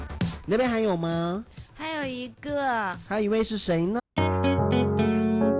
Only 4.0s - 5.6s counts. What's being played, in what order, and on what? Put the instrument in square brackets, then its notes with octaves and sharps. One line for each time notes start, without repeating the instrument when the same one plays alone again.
[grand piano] F#2 [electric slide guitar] D#4
[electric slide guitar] C#4
[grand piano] C#3 G#3
[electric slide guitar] B3
[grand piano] F#3 [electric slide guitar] A3
[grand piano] C#4 G#4 C#5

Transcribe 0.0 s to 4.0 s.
那边还有吗？还有一个，还有一位是谁呢？